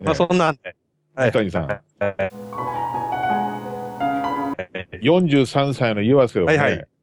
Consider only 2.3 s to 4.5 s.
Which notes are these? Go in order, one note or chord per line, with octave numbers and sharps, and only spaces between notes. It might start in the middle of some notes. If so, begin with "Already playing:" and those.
Already playing: A#2 G#3 B3
C#6
B2 B5
G#5
A#5
B2 G#5
F#5
F#5
G#3 G#5
B3
C#3 F5
B5
C#3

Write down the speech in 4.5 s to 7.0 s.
43歳の岩瀬をね、はいはい